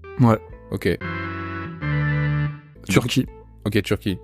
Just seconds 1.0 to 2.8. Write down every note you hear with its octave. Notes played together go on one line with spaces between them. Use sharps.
F#2 E3 C5
D2 D3 C5
B4
A4
B4